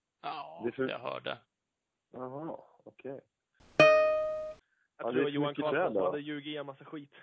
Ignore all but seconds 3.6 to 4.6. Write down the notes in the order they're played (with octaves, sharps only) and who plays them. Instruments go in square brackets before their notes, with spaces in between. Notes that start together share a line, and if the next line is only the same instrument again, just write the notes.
[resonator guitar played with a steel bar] D#5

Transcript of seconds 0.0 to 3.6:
Ja, Det för- jag hörde. Jaha, okej.